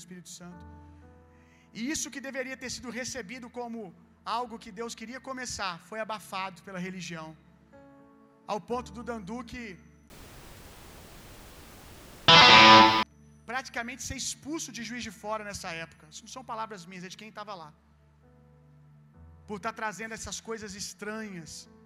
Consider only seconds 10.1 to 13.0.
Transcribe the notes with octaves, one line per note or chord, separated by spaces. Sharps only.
E3
D4
B3
A2